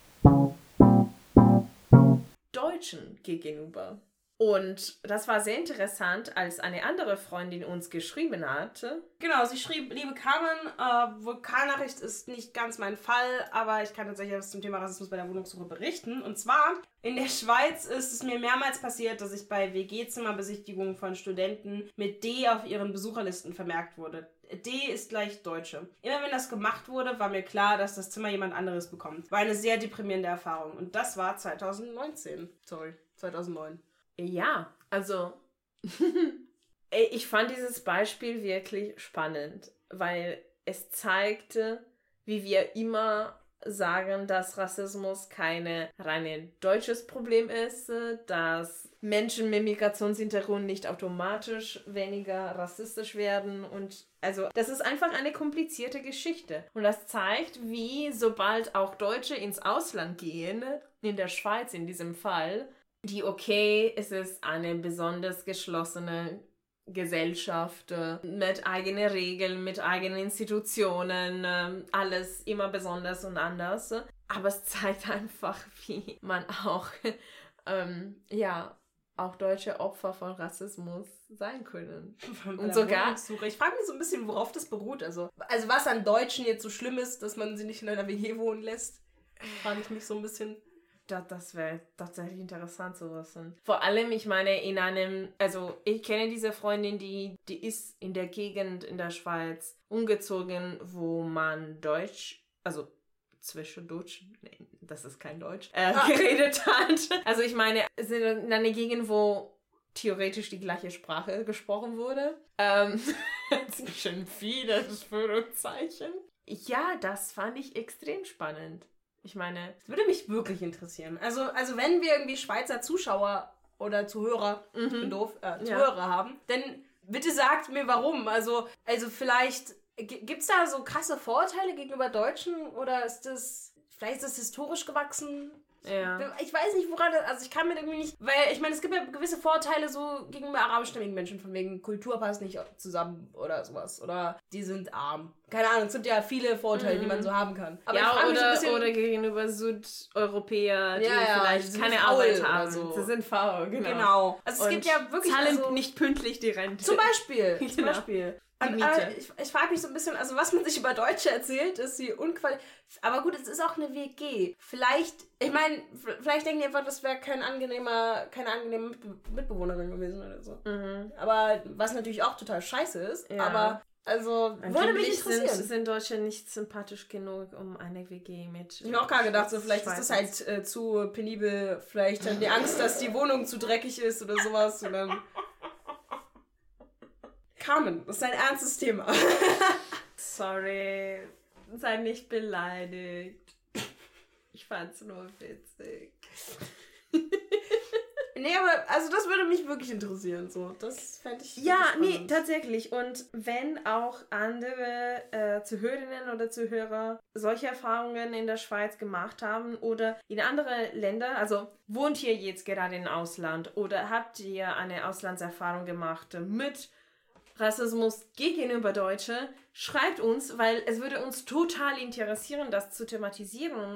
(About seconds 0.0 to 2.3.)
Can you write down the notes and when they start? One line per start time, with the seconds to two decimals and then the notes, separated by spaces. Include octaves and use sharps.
0.24 C#3 E3 G#3
0.80 A#2 G3 C4
1.36 A#2 G3 C4
1.92 C3 F3 A#3 C#4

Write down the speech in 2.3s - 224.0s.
Deutschen gegenüber? Und das war sehr interessant, als eine andere Freundin uns geschrieben hatte. Genau, sie schrieb, liebe Carmen, äh, Vulkanachricht ist nicht ganz mein Fall, aber ich kann tatsächlich was zum Thema Rassismus bei der Wohnungssuche berichten. Und zwar, in der Schweiz ist es mir mehrmals passiert, dass ich bei WG-Zimmerbesichtigungen von Studenten mit D auf ihren Besucherlisten vermerkt wurde. D ist gleich Deutsche. Immer wenn das gemacht wurde, war mir klar, dass das Zimmer jemand anderes bekommt. War eine sehr deprimierende Erfahrung. Und das war 2019. Sorry, 2009. Ja, also ich fand dieses Beispiel wirklich spannend, weil es zeigte, wie wir immer sagen, dass Rassismus keine reine deutsches Problem ist, dass Menschen mit Migrationshintergrund nicht automatisch weniger rassistisch werden und also das ist einfach eine komplizierte Geschichte. Und das zeigt, wie sobald auch Deutsche ins Ausland gehen, in der Schweiz in diesem Fall, die okay, es ist eine besonders geschlossene Gesellschaft äh, mit eigenen Regeln, mit eigenen Institutionen, äh, alles immer besonders und anders. Aber es zeigt einfach, wie man auch, ähm, ja, auch deutsche Opfer von Rassismus sein können. Und sogar. Ich frage mich so ein bisschen, worauf das beruht. Also, also was an Deutschen jetzt so schlimm ist, dass man sie nicht in einer WG wohnen lässt, frage ich mich so ein bisschen das, das wäre tatsächlich interessant zu wissen. Vor allem, ich meine, in einem, also ich kenne diese Freundin, die, die ist in der Gegend in der Schweiz umgezogen, wo man Deutsch, also zwischendurch, nee, das ist kein Deutsch, äh, ah. geredet hat. Also ich meine, sind in einer Gegend, wo theoretisch die gleiche Sprache gesprochen wurde. Ähm, zwischen vieles Führungszeichen. Ja, das fand ich extrem spannend. Ich meine, das würde mich wirklich interessieren. Also, also wenn wir irgendwie Schweizer Zuschauer oder Zuhörer, mhm. ich bin doof, äh, Zuhörer ja. haben, dann bitte sagt mir warum. Also, also vielleicht gibt's da so krasse Vorurteile gegenüber Deutschen oder ist das, vielleicht ist das historisch gewachsen? Ja. Ich weiß nicht, woran das, also ich kann mir irgendwie nicht, weil ich meine, es gibt ja gewisse Vorteile so gegenüber arabischstämmigen Menschen, von wegen Kultur passt nicht zusammen oder sowas. Oder die sind arm. Keine Ahnung, es gibt ja viele Vorteile, mhm. die man mhm. so haben kann. Aber ja, oder, bisschen, oder gegenüber Südeuropäer, die ja, ja, vielleicht keine Arbeit haben. So. Sie sind faul, genau. genau. Also es Und gibt ja wirklich... Zahlen also, nicht pünktlich die Rente. Zum Beispiel. Zum genau. Beispiel. Und, äh, ich ich frage mich so ein bisschen, also was man sich über Deutsche erzählt, ist sie unqual. Aber gut, es ist auch eine WG. Vielleicht, ich meine, vielleicht denken die einfach, das wäre kein angenehmer, keine angenehme Mitbewohnerin gewesen oder so. Mhm. Aber was natürlich auch total scheiße ist. Ja. Aber also, würde mich interessieren. Sind, sind Deutsche nicht sympathisch genug, um eine WG mit. Ich habe auch gerade gedacht, so vielleicht ist das halt äh, zu penibel. Vielleicht haben die Angst, dass die Wohnung zu dreckig ist oder sowas. Und dann Carmen, das ist ein ernstes Thema. Sorry, sei nicht beleidigt. Ich fand's nur witzig. nee, aber also das würde mich wirklich interessieren. So, das fände ich. Ja, nee, tatsächlich. Und wenn auch andere äh, Zuhörerinnen oder Zuhörer solche Erfahrungen in der Schweiz gemacht haben oder in andere Länder, also wohnt ihr jetzt gerade im Ausland oder habt ihr eine Auslandserfahrung gemacht mit Rassismus gegenüber Deutsche, schreibt uns, weil es würde uns total interessieren, das zu thematisieren und